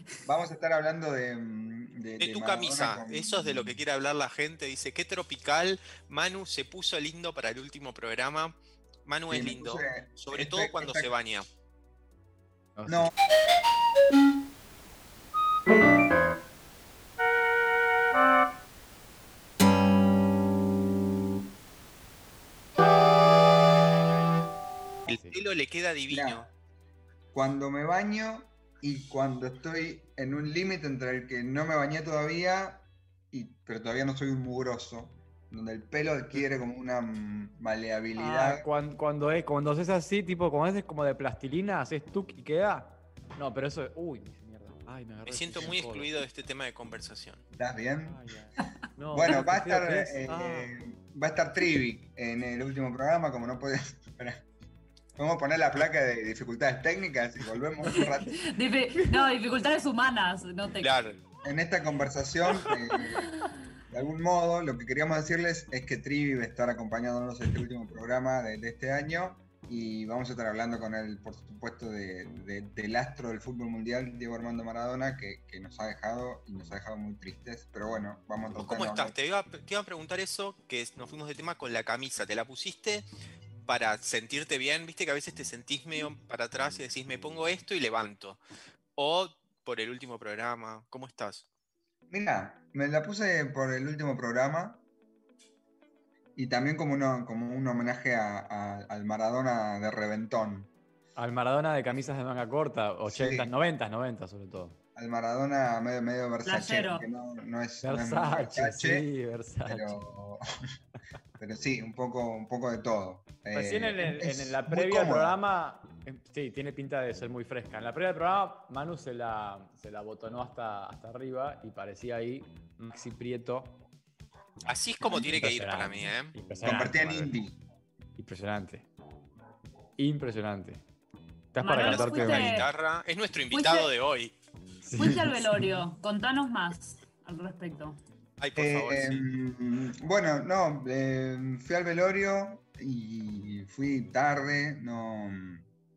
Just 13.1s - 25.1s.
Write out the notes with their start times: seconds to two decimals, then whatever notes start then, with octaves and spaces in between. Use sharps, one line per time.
13.18 G5
13.29 D#5
13.48 F5
13.63 A#5
13.95 C#5
14.11 C#4
15.34 D#6
15.66 F#3 G#3 A3 B6
15.81 B1 D4
15.99 D7
16.10 E2 C5 G#6
17.19 A#4 F#5
18.13 C4 D5 F#5
19.60 G2 G3 C#4
22.78 E3 G4 G#4 D5 E5 F#5